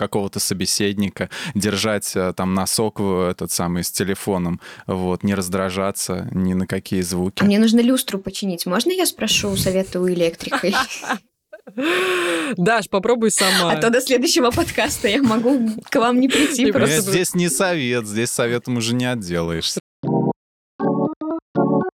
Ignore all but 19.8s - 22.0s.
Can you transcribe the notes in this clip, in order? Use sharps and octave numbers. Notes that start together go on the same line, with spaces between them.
C#3 E3 G3 A#3
D3 F#3 A3 C#4 G4
D#4
D#4
E4
D3 F#3 A3 C#4 F4
F#4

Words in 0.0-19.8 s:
какого-то собеседника, держать э, там носок этот самый с телефоном, вот, не раздражаться ни на какие звуки. А мне нужно люстру починить. Можно я спрошу совета у электрика? Даш, попробуй сама. А то до следующего подкаста я могу к вам не прийти. Просто... Здесь не совет, здесь советом уже не отделаешься.